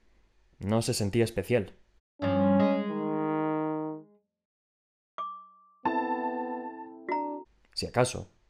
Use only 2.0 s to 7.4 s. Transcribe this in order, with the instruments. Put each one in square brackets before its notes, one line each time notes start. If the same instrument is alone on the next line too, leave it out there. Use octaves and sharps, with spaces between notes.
[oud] G2 F3 [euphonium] C#4
[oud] G#3
[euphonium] D#3
[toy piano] D6
[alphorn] B3 [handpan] C4 E4 A4 [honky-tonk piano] A5
[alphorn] D4 [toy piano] F#4 A#5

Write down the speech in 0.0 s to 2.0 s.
No se sentía especial.